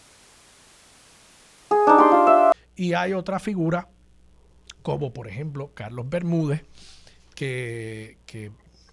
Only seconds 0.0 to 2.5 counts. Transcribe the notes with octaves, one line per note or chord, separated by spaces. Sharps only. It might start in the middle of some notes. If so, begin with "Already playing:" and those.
G#4
D4 D#4
G4 D5 C6
F4
E5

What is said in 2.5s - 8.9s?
Y hay otra figura, como por ejemplo Carlos Bermúdez, que, que